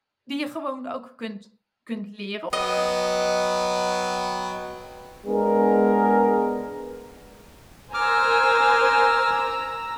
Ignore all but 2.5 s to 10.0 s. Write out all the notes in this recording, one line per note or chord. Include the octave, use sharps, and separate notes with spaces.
F#3 B3 D#5 G5
G#3 B3 D4 G#4 A#4
A#4 C5 G#5 A#5 D6 E6 F6